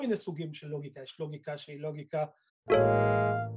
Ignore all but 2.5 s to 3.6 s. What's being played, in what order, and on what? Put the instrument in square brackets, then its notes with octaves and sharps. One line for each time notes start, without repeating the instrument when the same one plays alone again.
[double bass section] A1 E3 A#3 [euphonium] G#3 [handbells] F#4 A4 C#5 [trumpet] F5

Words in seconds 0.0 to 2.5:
מיני סוגים של לוגיקה, יש לוגיקה שהיא לוגיקה